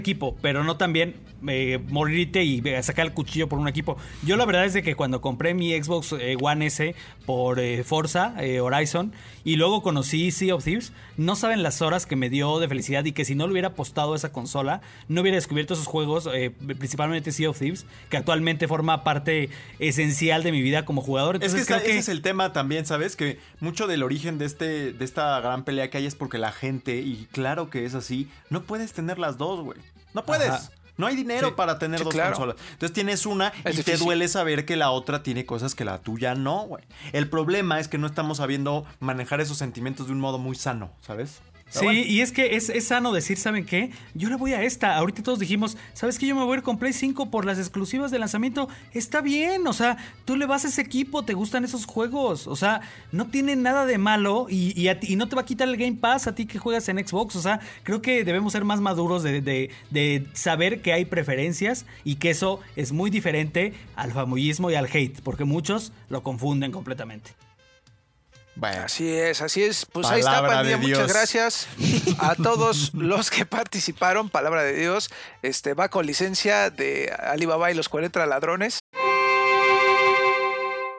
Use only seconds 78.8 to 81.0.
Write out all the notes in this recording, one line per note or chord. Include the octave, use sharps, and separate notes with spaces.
G4 C5